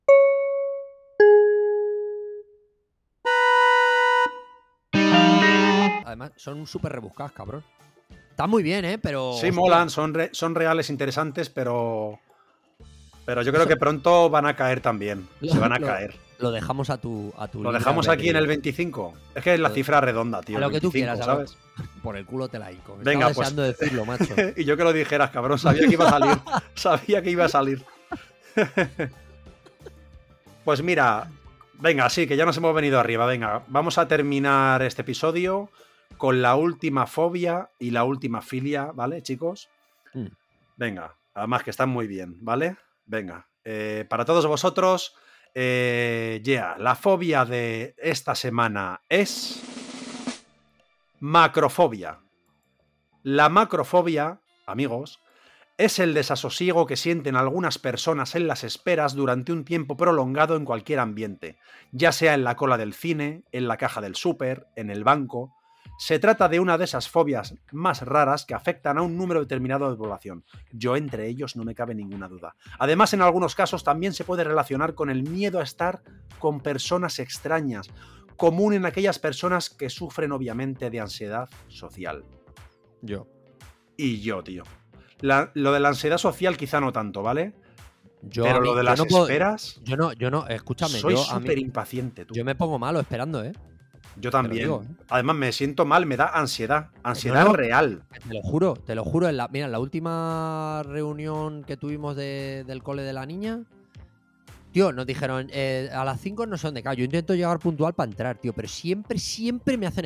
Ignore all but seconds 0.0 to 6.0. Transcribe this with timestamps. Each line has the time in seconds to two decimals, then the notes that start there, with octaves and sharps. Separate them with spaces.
0.08 C#5
1.20 G#4
3.26 B4 A#5 B5
4.95 G3 D#4
5.12 F3 F5
5.42 D#4 G#4 A#5
5.82 G#4